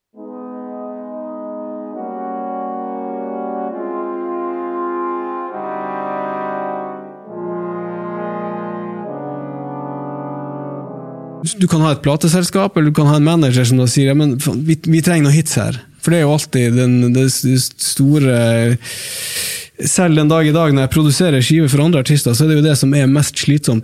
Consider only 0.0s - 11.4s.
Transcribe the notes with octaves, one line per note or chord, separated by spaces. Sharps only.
G#3 B3 D#4
G3 A#3 C#4 F#4
G#3 C4 F4
D3 G3 C4 D#4 F#4
A#2 F3 G#3
C#3 F#3 B3 D4
C3 E3 G#3 C4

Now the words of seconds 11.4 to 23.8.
du- kan ha et plateselskap, eller du kan ha en manager som da sier ja, men vi, vi trenger noen hits her. For det er jo alltid den, det store Selv den dag i dag når jeg produserer skiver for andre artister, så er det jo det som er mest slitsomt.